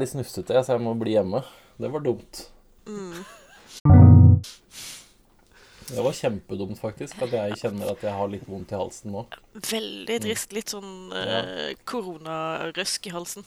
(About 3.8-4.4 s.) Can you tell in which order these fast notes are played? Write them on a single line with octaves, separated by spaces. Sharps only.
D3 F#2 B3 A#2 D#3